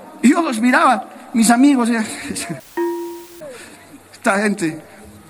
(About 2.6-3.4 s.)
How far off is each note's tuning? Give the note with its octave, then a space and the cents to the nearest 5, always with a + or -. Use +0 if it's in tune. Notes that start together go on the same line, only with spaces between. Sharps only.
F4 -30